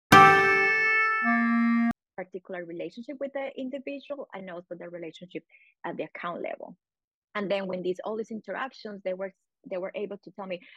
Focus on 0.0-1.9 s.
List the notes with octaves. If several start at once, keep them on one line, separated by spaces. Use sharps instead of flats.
G4 A4
A#3